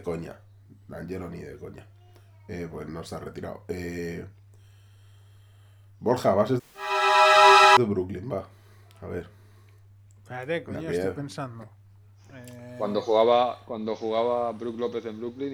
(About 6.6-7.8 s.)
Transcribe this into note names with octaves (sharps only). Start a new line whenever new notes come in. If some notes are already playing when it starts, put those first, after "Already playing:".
G4 D#5 G#5 B5 D#6 E6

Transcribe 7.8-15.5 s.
de Brooklyn, va. A ver. Espérate, coño, La estoy pensando. Eh, Cuando jugaba, cuando jugaba Brook López en Brooklyn